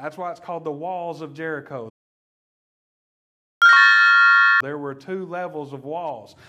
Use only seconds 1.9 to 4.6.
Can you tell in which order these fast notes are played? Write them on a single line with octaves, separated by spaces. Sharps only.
F6 G6 A#6 C#6 A6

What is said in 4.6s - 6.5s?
There were two levels of walls.